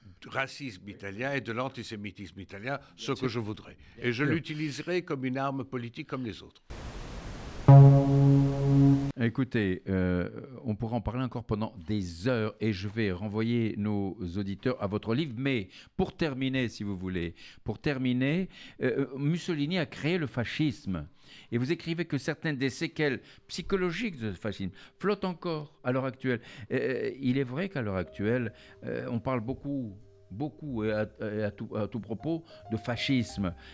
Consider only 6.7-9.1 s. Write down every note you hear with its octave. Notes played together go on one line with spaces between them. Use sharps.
C#3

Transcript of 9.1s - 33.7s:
Écoutez, euh, on pourra en parler encore pendant des heures et je vais renvoyer nos auditeurs à votre livre. Mais pour terminer, si vous voulez, pour terminer, euh, Mussolini a créé le fascisme. Et vous écrivez que certaines des séquelles psychologiques de ce fascisme flottent encore à l'heure actuelle. Euh, il est vrai qu'à l'heure actuelle, on parle beaucoup beaucoup et à, tout, propos de fascisme.